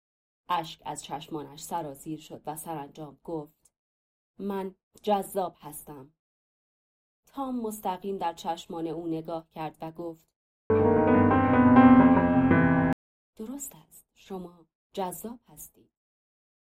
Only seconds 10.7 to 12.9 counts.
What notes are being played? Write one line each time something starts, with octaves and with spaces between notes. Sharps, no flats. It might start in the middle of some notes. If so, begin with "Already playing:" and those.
Already playing: G2 A3
D#3 A#3
D#3
B3
G2
E2 C4
B2
B3
B2
C4
E2
F2
F2
C3
E3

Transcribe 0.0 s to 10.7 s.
اشک از چشمانش سرازیر شد و سرانجام گفت من جذاب هستم. تام مستقیم در چشمان او نگاه کرد و گفت